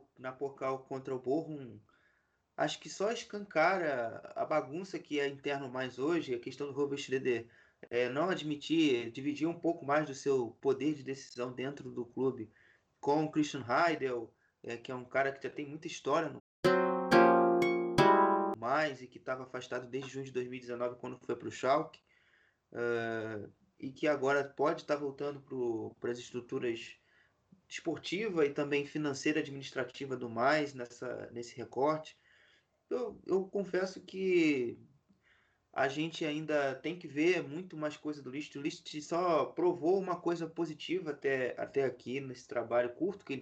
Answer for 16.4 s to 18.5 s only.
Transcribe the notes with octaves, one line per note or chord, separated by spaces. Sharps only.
F#3 C4
F3 A#3 C#4 G4
C#6
G3 G#3 E4 F#4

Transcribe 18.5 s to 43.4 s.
mais e que estava afastado desde junho de 2019 quando foi para o Schalke uh, e que agora pode estar tá voltando para as estruturas esportiva e também financeira administrativa do mais nessa, nesse recorte eu, eu confesso que a gente ainda tem que ver muito mais coisa do List. O List só provou uma coisa positiva até, até aqui, nesse trabalho curto que ele